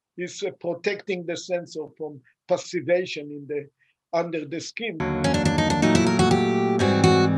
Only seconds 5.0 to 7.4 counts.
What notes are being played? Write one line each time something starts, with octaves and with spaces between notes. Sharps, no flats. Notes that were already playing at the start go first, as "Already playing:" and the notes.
Already playing: D#2 D3 F#3 A#3
C#4
D4
D4
D#4
D4
A#2 F#3 A3 D#4
E4
A#4
F#4
G4
G#2 E3 G3 C4 F#4
F#4